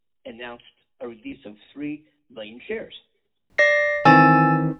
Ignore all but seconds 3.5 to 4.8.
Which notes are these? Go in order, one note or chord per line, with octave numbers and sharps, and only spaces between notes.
D5 A#6 C7
D#3 E3 C4 G#5 E6 A6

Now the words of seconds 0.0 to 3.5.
announced a release of three million shares.